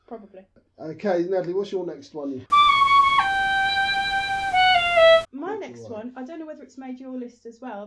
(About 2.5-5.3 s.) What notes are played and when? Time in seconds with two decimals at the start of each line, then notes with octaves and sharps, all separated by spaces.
2.52 D6
2.69 C#6
2.85 C#6
3.02 C#6
3.19 G5
4.52 F#5
4.75 F5
4.97 E5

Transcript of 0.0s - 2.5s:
Probably. Okay, Natalie, what's your next one?